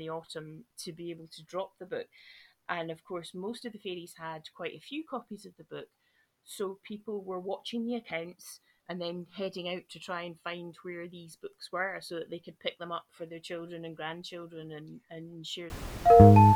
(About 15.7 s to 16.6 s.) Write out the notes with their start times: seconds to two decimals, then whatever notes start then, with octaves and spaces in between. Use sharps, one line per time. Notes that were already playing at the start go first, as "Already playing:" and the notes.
16.06 A#4 F5
16.20 G#2
16.36 A5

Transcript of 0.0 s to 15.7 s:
the autumn to be able to drop the book. And of course, most of the fairies had quite a few copies of the book. So people were watching the accounts and then heading out to try and find where these books were so that they could pick them up for their children and grandchildren and, and share